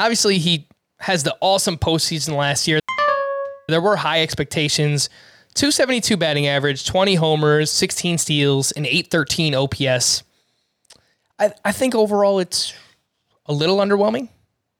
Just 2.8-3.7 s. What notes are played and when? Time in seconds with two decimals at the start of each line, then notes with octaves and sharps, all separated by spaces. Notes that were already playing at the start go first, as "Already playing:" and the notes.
2.89 C6
2.98 D5
3.08 C#5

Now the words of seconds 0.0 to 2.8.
Obviously, he has the awesome postseason last year.